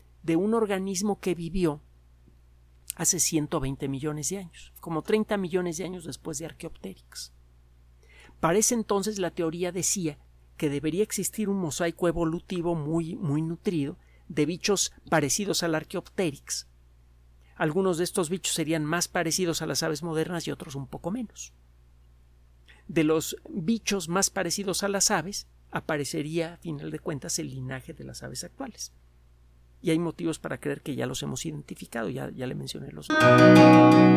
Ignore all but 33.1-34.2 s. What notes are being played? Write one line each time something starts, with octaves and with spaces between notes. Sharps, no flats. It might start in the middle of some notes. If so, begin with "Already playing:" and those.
Already playing: D#4
B2
F#3
F#3 C#4
F#3
F#3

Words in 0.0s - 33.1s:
de un organismo que vivió hace 120 millones de años, como 30 millones de años después de Archaeopteryx. Para ese entonces la teoría decía que debería existir un mosaico evolutivo muy, muy nutrido de bichos parecidos al Archaeopteryx. Algunos de estos bichos serían más parecidos a las aves modernas y otros un poco menos. De los bichos más parecidos a las aves, aparecería, a final de cuentas, el linaje de las aves actuales. Y hay motivos para creer que ya los hemos identificado, ya, ya le mencioné los